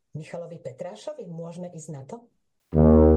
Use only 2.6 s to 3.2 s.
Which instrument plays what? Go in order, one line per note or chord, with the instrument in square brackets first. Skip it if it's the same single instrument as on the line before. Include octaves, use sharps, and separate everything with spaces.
[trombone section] D#2